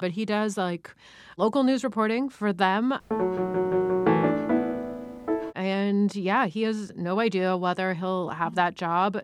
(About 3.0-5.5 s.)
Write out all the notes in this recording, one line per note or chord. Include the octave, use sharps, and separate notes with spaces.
A3
F#3
F#3
F#3
F#3
F#3
E3 A3
A3 D4
B3 E4
E4 A4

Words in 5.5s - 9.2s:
and yeah, he has no idea whether he'll have that job